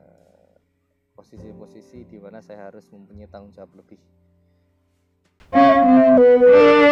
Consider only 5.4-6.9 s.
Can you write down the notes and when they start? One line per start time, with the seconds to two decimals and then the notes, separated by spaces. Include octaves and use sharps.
5.54 C#4 F5
5.69 E5
5.75 F5
5.86 C4
5.97 E5
6.18 B3 B4
6.40 B4
6.50 D4
6.61 A#4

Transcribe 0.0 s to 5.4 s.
posisi-posisi uh, di mana saya harus mempunyai tanggung jawab lebih.